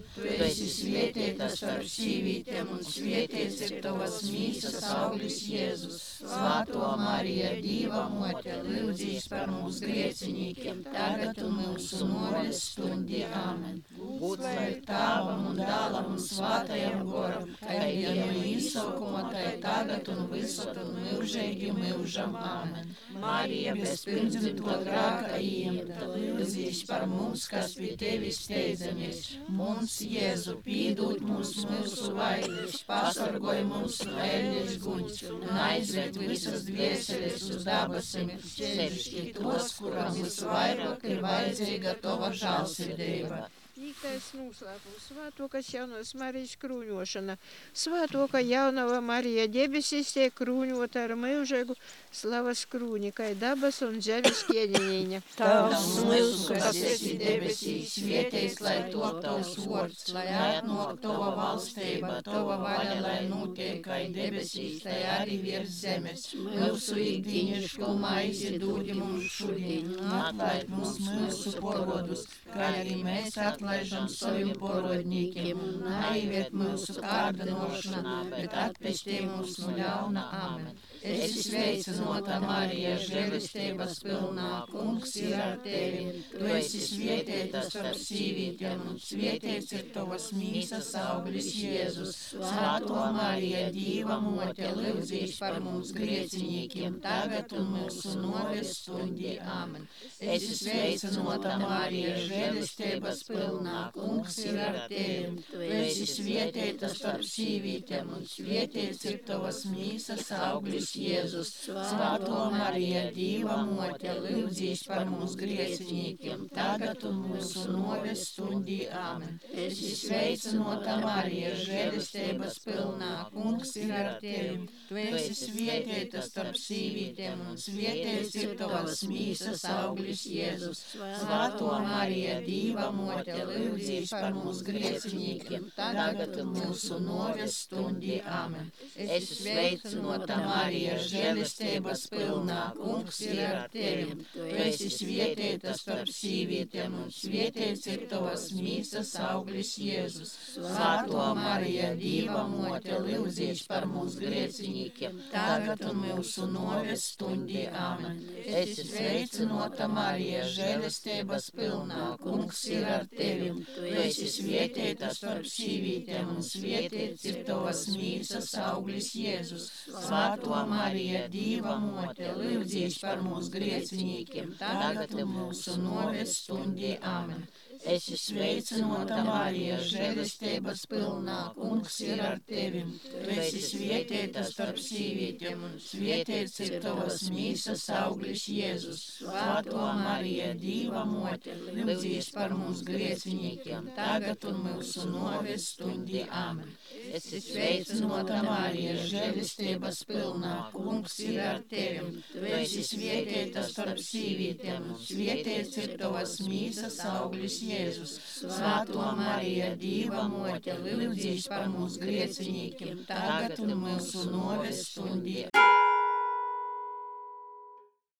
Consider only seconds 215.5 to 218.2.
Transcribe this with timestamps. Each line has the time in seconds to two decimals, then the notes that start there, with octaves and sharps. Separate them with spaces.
215.54 G#4 A#4 B4